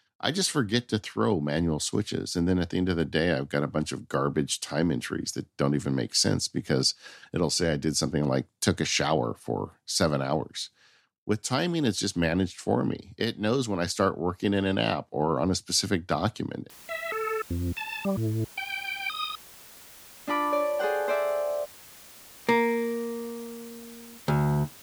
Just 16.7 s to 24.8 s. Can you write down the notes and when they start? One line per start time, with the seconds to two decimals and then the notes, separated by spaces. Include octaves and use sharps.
16.89 E5
17.12 A4
17.50 F2
17.77 A5
18.05 G3
18.17 A2
18.57 G5
19.10 D#6
20.27 D4 F4 A5 B5 D6
20.52 C#5 D5
20.79 G#4 A4 C5 F#5 G5
21.08 C5 D5 E5
22.49 A#3
24.28 D2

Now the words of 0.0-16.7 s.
I just forget to throw manual switches. And then at the end of the day, I've got a bunch of garbage time entries that don't even make sense because it'll say I did something like took a shower for seven hours. With timing, it's just managed for me. It knows when I start working in an app or on a specific document.